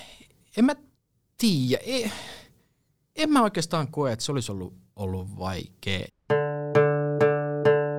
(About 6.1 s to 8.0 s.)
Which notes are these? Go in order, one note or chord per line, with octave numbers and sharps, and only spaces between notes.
D3
D3
D3
D3